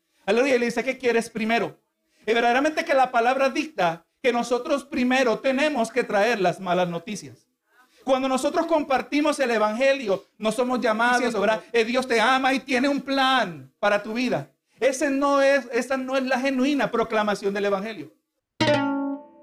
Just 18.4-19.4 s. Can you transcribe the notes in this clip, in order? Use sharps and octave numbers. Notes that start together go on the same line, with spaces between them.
D#4
D4
C#4